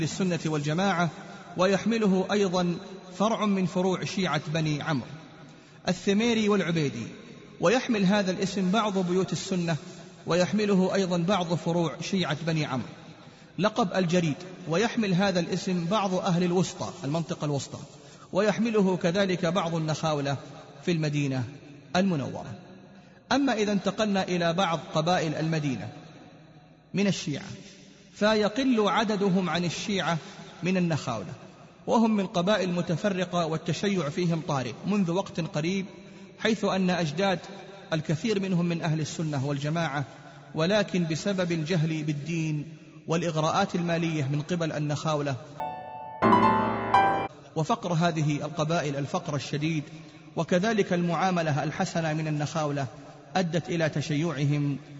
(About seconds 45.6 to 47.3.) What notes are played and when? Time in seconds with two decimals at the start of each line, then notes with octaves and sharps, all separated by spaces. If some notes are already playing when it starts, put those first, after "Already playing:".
Already playing: F#5 A5
46.22 B1 A2 G3 C6
46.32 B5
46.42 A5 C6
46.94 G5 B5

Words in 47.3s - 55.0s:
وفقر هذه القبائل الفقر الشديد وكذلك المعاملة الحسنة من النخاولة أدت إلى تشيعهم